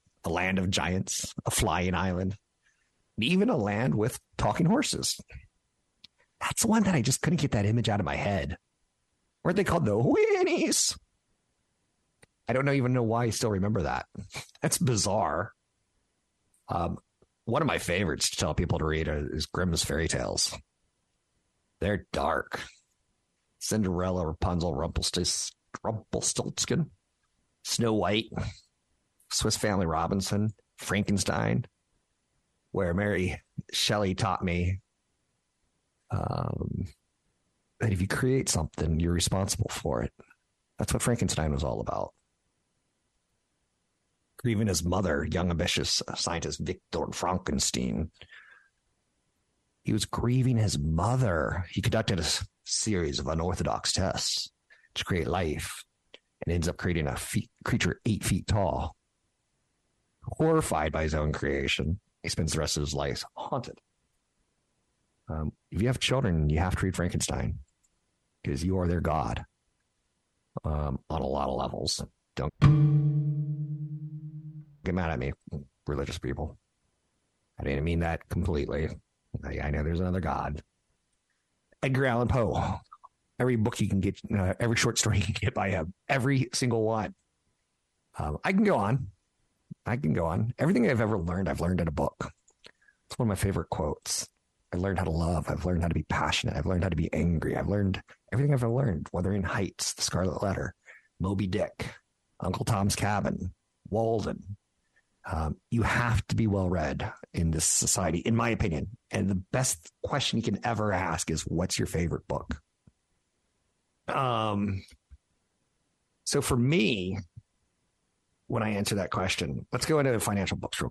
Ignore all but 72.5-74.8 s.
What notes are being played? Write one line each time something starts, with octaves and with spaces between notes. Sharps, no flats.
D3 D#3